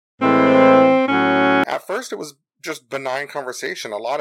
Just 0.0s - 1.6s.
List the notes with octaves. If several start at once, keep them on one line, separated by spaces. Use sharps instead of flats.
A2 E3 G#3 C4
A2 F#3 C#4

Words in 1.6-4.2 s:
at first it was just benign conversation. A lot